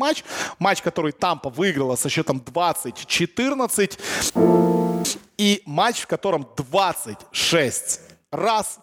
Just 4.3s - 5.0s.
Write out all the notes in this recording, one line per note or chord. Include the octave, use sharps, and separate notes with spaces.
F3 A#3 E4 A4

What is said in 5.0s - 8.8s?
И матч, в котором 26 раз